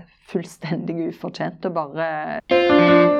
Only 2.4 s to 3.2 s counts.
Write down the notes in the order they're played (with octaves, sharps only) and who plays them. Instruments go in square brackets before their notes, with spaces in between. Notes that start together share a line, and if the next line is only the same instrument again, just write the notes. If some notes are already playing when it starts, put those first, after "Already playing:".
[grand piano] C4 [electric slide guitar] F4
[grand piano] D4
[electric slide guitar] F3
[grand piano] D4